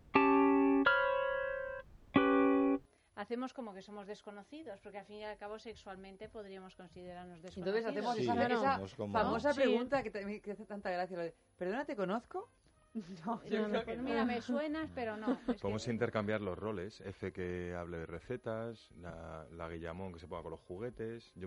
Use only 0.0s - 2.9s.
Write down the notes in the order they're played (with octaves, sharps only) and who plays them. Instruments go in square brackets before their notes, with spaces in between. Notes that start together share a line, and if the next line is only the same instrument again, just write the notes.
[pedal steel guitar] C#4 G4 A5
C5 C#5 B5 F6
C#4 G4 B4